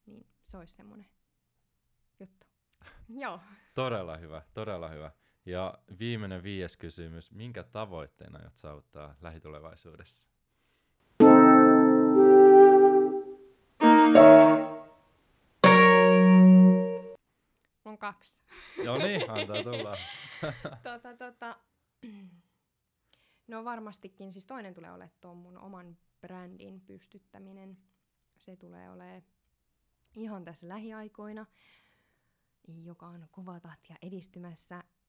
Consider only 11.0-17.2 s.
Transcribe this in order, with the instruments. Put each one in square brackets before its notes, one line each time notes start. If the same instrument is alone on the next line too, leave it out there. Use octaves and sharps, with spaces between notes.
[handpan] C4 D#4 A4
[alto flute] G4
[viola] A#3 D#4
[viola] D#3 [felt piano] C#5 E5
[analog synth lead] F#3 [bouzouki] A#4 C#5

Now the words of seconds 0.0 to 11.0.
Niin se olisi semmoinen juttu. Joo. Todella hyvä, todella hyvä. Ja viimeinen viides kysymys. Minkä tavoitteena aiot saavuttaa lähitulevaisuudessa?